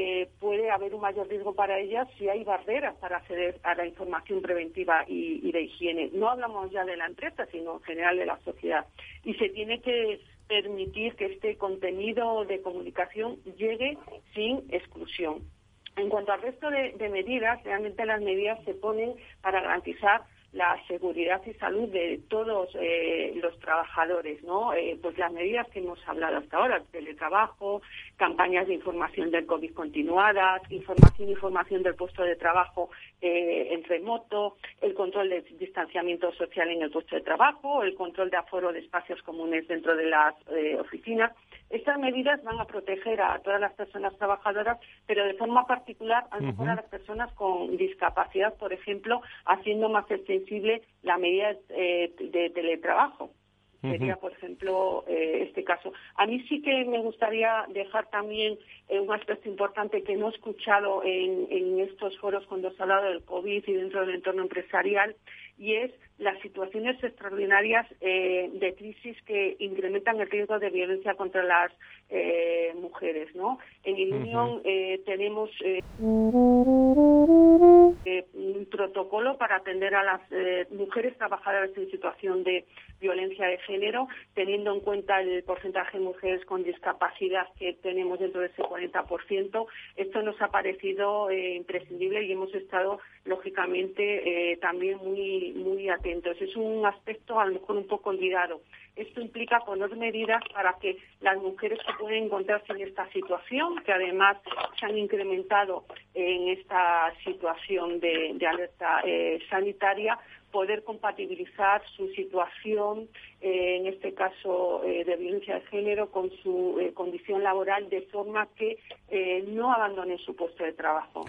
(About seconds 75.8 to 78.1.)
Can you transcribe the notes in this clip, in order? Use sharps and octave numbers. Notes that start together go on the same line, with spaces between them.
A3
B3
C4
D4
E4
F4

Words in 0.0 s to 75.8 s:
eh, puede haber un mayor riesgo para ellas si hay barreras para acceder a la información preventiva y, de higiene. No hablamos ya de la empresa, sino en general de la sociedad. Y se tiene que permitir que este contenido de comunicación llegue sin exclusión. En cuanto al resto de medidas, realmente las medidas se ponen para garantizar la seguridad y salud de todos eh, los trabajadores, ¿no? Eh, pues las medidas que hemos hablado hasta ahora, teletrabajo, campañas de información del COVID continuadas, información información del puesto de trabajo eh, en remoto, el control del distanciamiento social en el puesto de trabajo, el control de aforo de espacios comunes dentro de las oficinas. Estas medidas van a proteger a todas las personas trabajadoras, pero de forma particular a mejor a las personas con discapacidad, por ejemplo, haciendo más extensible la medida eh, de teletrabajo. Sería, por ejemplo, eh, este caso. A mí sí que me gustaría dejar también eh, un aspecto importante que no he escuchado en, en estos foros cuando se ha hablado del COVID y dentro del entorno empresarial, y es las situaciones extraordinarias eh, de crisis que incrementan el riesgo de violencia contra las eh, mujeres. ¿no? En Unión eh, tenemos